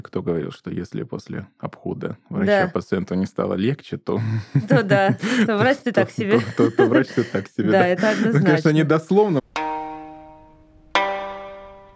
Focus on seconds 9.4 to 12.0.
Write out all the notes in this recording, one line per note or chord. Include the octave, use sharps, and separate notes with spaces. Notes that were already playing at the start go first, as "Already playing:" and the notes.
D#3
G3